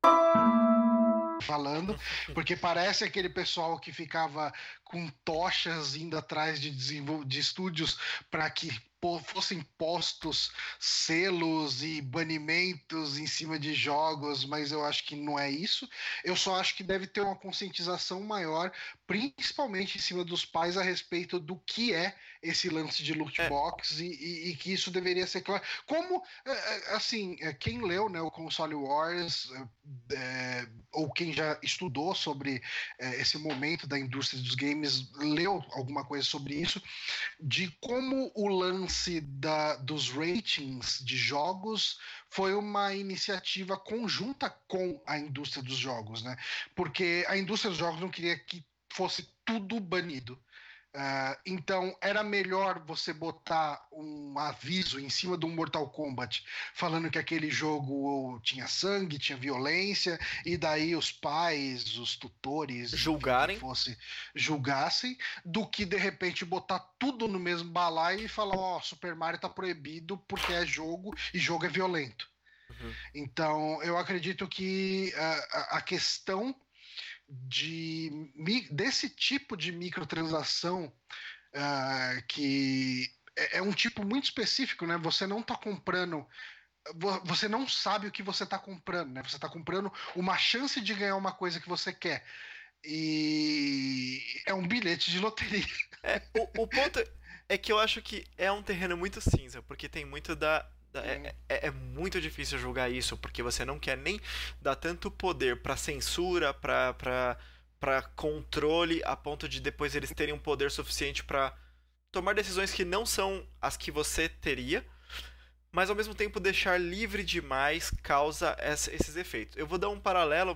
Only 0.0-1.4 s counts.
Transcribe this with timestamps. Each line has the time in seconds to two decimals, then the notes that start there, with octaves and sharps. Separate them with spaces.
0.04 E4 D6
0.35 A3 A#3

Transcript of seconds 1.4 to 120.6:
falando, porque parece aquele pessoal que ficava com tochas indo atrás de, de estúdios para que fossem postos selos e banimentos em cima de jogos, mas eu acho que não é isso. Eu só acho que deve ter uma conscientização maior, principalmente em cima dos pais, a respeito do que é esse lance de loot é. box é. e, e, e, que isso deveria ser claro. Como, é, é, assim, quem leu né, o Console Wars, é, ou quem já estudou sobre é, esse momento da indústria dos games, leu alguma coisa sobre isso, de como o lance lance da, dos ratings de jogos foi uma iniciativa conjunta com a indústria dos jogos, né? Porque a indústria dos jogos não queria que fosse tudo banido. Uh, então era melhor você botar um aviso em cima do Mortal Kombat falando que aquele jogo tinha sangue, tinha violência, e daí os pais, os tutores, julgarem, fosse, julgassem, do que de repente botar tudo no mesmo balaio e falar: Ó, oh, Super Mario tá proibido porque é jogo e jogo é violento. Uhum. Então eu acredito que uh, a questão de, desse tipo de microtransação uh, que é, é, um tipo muito específico, né? Você não está comprando. Você não sabe o que você está comprando, né? Você está comprando uma chance de ganhar uma coisa que você quer. E é um bilhete de loteria. É, o, o ponto é que eu acho que é um terreno muito cinza, porque tem muito da é, é, é, muito difícil julgar isso, porque você não quer nem dar tanto poder para censura, para controle, a ponto de depois eles terem um poder suficiente para tomar decisões que não são as que você teria, mas ao mesmo tempo deixar livre demais causa esses efeitos. Eu vou dar um paralelo,